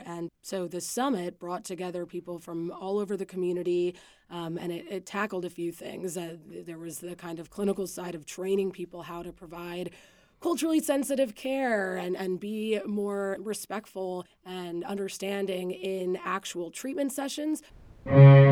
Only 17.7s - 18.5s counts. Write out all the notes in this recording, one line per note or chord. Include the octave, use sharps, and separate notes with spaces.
C#3